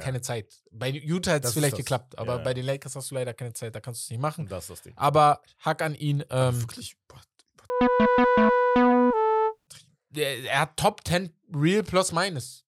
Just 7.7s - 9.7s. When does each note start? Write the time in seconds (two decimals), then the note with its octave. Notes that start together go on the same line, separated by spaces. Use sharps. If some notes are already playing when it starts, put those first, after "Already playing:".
Already playing: B4
7.81 B3
8.00 A3
8.18 B3
8.37 A3
8.76 B3
9.13 A4